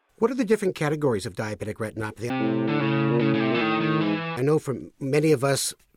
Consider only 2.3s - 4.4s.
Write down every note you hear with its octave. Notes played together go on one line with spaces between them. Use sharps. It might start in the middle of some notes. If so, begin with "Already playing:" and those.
Already playing: C3
A2
D3
A2 C#3
A#2
A2 C#3
C#3
C3
A#2 E3
A2 D#3
D#3
G#2 E3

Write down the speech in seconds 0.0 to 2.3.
What are the different categories of diabetic retinopathy?